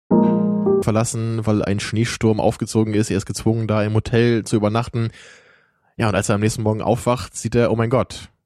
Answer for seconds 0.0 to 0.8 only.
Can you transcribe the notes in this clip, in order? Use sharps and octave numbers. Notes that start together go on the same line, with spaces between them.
A#2 F3 G#3 A#3 F4 A#4
G4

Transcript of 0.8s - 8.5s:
verlassen, weil ein Schneesturm aufgezogen ist. Er ist gezwungen, da im Hotel zu übernachten. Ja, und als er am nächsten Morgen aufwacht, sieht er, oh mein Gott,